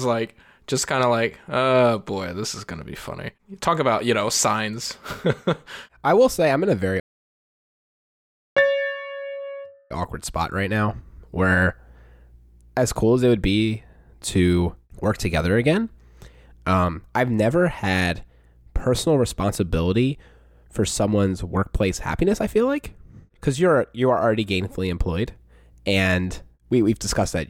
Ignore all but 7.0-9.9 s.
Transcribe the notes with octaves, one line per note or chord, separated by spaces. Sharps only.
C#5 A6